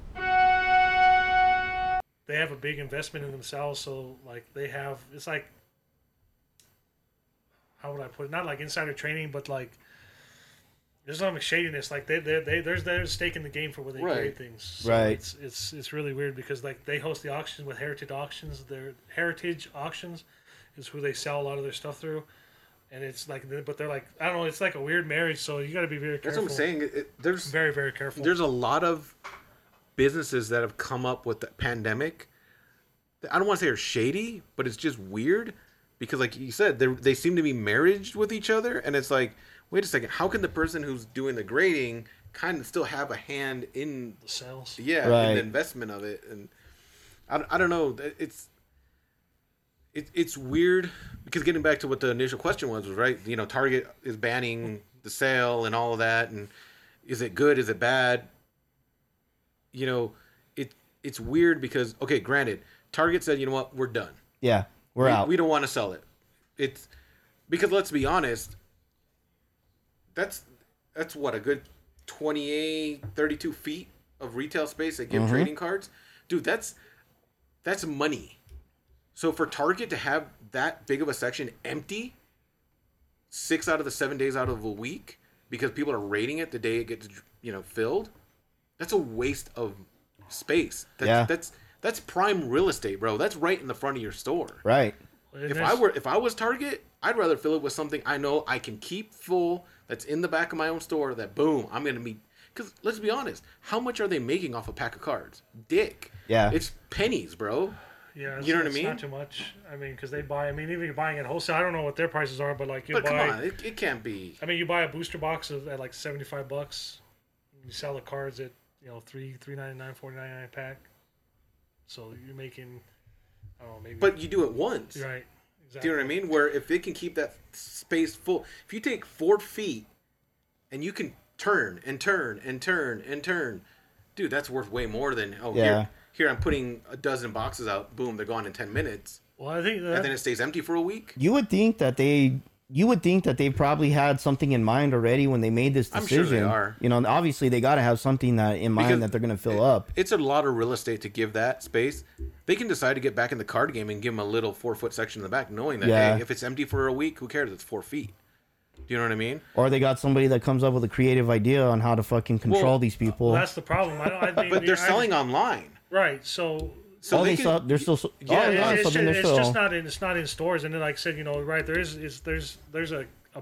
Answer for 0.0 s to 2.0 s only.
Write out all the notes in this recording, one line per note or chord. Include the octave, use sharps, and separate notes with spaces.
F#4 F#5